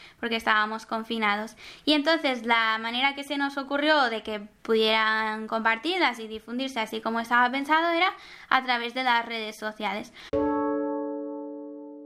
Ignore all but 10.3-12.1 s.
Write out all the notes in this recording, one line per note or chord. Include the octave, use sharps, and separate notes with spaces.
D4 A4 C#5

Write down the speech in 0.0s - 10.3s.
porque estábamos confinados. Y entonces la manera que se nos ocurrió de que pudieran compartirlas y difundirse así como estaba pensado era a través de las redes sociales.